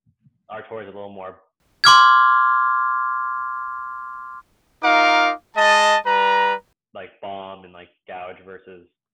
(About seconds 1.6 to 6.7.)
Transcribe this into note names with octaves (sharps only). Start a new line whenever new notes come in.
C6 D6 F6 G#6
D#4 F4 A#4 F5 D6
G#3 D#5 A5
G3 B4 A#5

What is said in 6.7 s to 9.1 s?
like bomb and like gouge versus